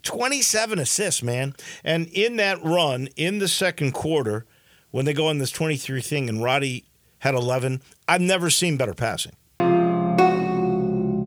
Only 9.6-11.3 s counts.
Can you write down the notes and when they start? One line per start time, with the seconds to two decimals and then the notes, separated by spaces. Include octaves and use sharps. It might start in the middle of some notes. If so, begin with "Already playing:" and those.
Already playing: C#2 C3 F3 C4 F4
10.18 F#4